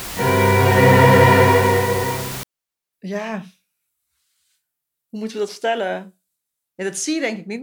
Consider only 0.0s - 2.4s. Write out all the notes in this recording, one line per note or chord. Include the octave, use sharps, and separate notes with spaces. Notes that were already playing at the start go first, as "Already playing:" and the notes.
G2 C3 F#4 A#4 B4